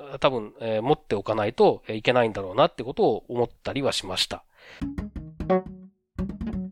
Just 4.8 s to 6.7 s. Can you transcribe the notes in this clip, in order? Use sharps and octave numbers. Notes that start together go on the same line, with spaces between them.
C#4
G#3
D#3
D#3
F#3
F#3
F#3
G#3
A#3
G#3
F#3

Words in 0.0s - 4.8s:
多分、持っておかないといけないんだろうなってことを思ったりはしました。